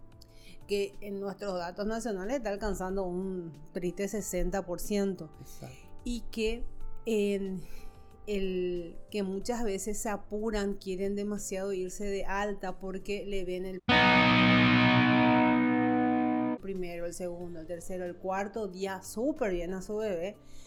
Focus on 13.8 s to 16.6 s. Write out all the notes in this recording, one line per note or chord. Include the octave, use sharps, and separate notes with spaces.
B3 D#4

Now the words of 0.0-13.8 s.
que en nuestros datos nacionales está alcanzando un triste 60%. Y que en el que muchas veces se apuran, quieren demasiado irse de alta porque le ven el